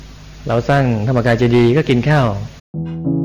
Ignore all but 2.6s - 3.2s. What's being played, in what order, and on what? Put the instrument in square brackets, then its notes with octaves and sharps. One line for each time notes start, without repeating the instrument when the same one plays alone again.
[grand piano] E2
C#3 E3